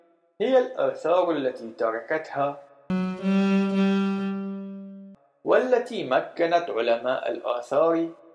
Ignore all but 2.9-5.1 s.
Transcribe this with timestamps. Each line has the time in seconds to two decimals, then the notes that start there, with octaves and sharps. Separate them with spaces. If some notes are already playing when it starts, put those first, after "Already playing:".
Already playing: F#3
3.22 G3
3.75 G3